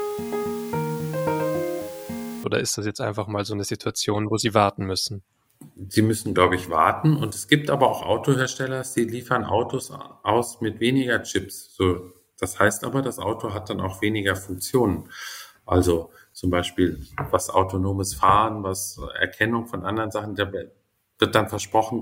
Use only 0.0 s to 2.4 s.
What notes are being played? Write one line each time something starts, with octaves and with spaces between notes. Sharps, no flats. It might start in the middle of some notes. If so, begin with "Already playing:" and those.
Already playing: G#4
A#3
G#4
A#3
D#3 A#4
D#3
C5
D#4 A#4
C5
F4
G#4
A#3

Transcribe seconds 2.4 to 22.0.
Oder ist das jetzt einfach mal so eine Situation, wo sie warten müssen? Sie müssen, glaube ich, warten. Und es gibt aber auch Autohersteller, die liefern Autos aus mit weniger Chips. So, das heißt aber, das Auto hat dann auch weniger Funktionen. Also zum Beispiel was autonomes Fahren, was Erkennung von anderen Sachen, da wird dann versprochen,